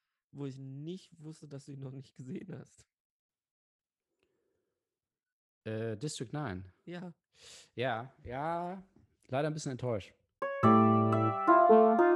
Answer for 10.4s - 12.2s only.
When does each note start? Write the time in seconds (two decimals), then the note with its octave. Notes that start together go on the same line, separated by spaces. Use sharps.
10.42 C#5
10.63 A2 G3 D5 E5
11.12 E5
11.47 E4 F4
11.69 A3
11.99 D#4 F4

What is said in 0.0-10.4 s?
wo ich nicht wusste, dass du ihn noch nicht gesehen hast. Äh, District 9. Ja, Ja, ja, leider ein bisschen enttäuscht.